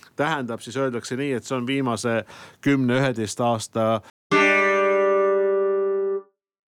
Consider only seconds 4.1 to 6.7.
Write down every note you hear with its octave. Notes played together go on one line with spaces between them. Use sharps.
G3 G#3 D4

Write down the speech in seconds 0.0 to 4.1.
tähendab, siis öeldakse nii, et see on viimase kümne, üheteist aasta